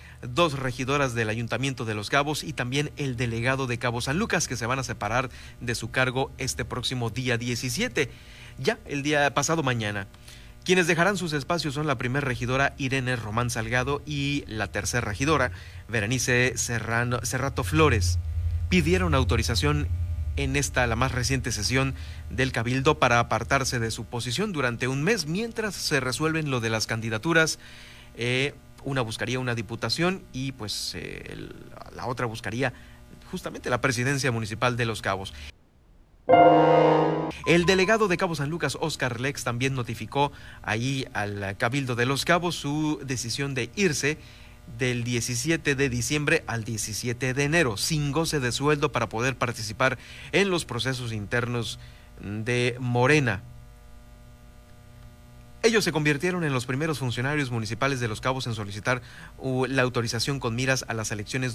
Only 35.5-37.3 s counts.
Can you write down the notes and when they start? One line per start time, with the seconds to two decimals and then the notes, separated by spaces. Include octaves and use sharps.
36.29 E2 D#3 C5 F5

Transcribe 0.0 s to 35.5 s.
dos regidoras del Ayuntamiento de Los Cabos y también el delegado de Cabo San Lucas que se van a separar de su cargo este próximo día 17, ya el día pasado mañana. Quienes dejarán sus espacios son la primera regidora Irene Román Salgado y la tercera regidora Berenice Serrano, Serrato Flores. Pidieron autorización en esta, la más reciente sesión del Cabildo, para apartarse de su posición durante un mes mientras se resuelven lo de las candidaturas. Eh, una buscaría una diputación y pues eh, la otra buscaría justamente la presidencia municipal de Los Cabos.